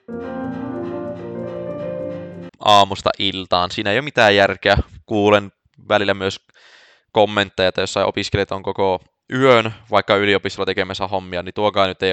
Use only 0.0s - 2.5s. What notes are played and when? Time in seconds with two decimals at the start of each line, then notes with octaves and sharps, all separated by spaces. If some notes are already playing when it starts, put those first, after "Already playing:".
0.08 F2 F3 A#3
0.24 C4
0.40 A#2 F3 A#3
0.51 C4
0.61 D4
0.71 G2 F3 F4
0.82 F4
0.93 D4
1.03 A#2 F3
1.19 A#4
1.35 A#2 F3 C5
1.43 D5
1.50 C5
1.66 G2 D3 F3 D5
1.83 C5
1.98 G2 D3 F3 C5
2.31 C3 F3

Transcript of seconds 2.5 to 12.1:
aamusta iltaan. Siinä ei ole mitään järkeä. Kuulen välillä myös kommentteja, että jossain opiskelijat on koko yön vaikka yliopistolla tekemässä hommia, niin tuokaan nyt ei